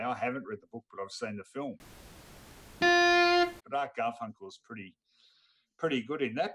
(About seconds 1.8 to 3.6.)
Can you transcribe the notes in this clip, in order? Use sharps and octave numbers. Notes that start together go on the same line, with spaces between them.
F4